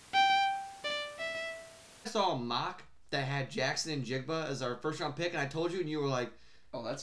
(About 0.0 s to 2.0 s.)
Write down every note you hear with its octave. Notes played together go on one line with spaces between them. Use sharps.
G5
D5
E5